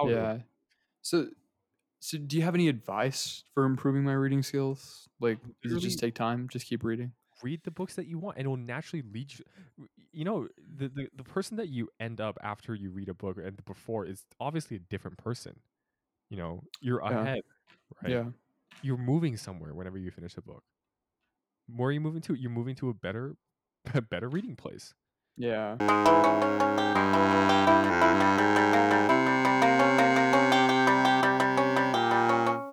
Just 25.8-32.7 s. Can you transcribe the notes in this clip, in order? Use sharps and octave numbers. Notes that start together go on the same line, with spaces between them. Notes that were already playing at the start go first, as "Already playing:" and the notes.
Already playing: G#2
G#3
E3
G#2 C#4
C#4
C#4
G4
G2 G#3
E3
E3
G4
G2 E4
G3
F2
E4
G2
G3
G#2 G3
G3
A#3
G3
C3 E4
G3
G3
A#3
C#4
A#3
A#3
C#4
G4
G4
G3
G4
C3 G3
G3
C#4
G3
A#2 G4
G3
C#4
C#4